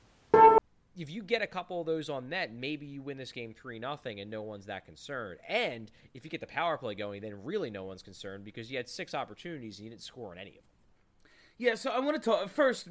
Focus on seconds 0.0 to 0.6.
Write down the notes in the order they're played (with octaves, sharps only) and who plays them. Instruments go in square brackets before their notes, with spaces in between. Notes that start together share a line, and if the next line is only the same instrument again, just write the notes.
[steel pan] A4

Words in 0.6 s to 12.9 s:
if you get a couple of those on net, maybe you win this game three nothing, and no one's that concerned. And if you get the power play going, then really no one's concerned because you had six opportunities and you didn't score on any of them. Yeah, so I want to talk first.